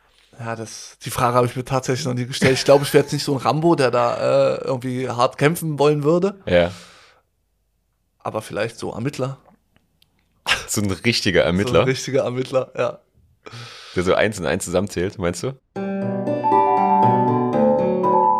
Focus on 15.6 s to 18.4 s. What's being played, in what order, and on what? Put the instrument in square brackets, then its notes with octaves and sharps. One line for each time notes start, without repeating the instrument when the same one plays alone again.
[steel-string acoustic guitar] G3
B2
D4
[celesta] A5
[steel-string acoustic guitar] G4 [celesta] B5
[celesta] F#5
[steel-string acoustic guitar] G3 [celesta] G5
[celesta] A5
[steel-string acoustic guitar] B2
D3
D2
F#3
[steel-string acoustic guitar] D2 [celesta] B5
[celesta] A5
B5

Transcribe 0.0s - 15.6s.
Ja, das, die Frage habe ich mir tatsächlich noch nie gestellt. Ich glaube, ich wäre jetzt nicht so ein Rambo, der da äh, irgendwie hart kämpfen wollen würde. ja, Aber vielleicht so Ermittler. so ein richtiger So Ermittler, ein richtiger Ermittler, ja. der so eins und eins zusammenzählt, meinst du?